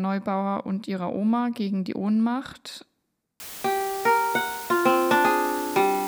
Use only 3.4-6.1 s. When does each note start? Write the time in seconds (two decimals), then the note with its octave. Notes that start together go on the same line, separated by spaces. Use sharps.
3.64 G4
4.05 A#4
4.35 F#5
4.70 F4
4.85 C4
5.11 D4
5.24 G#4
5.76 G3